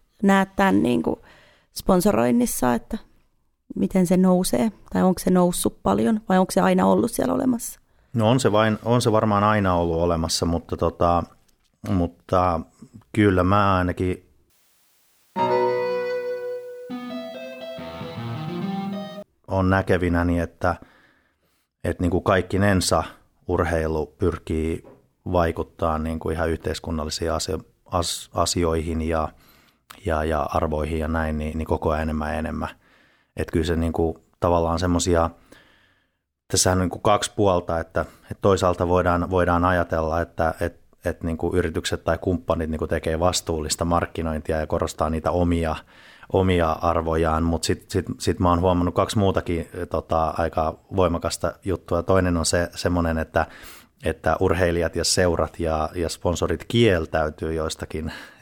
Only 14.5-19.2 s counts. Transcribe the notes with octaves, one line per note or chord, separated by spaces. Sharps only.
B2 F#3 A#5
F#4 B4
B3
E5
C5
E5
E2
E3
A#2
D#3
F3
G3
D#5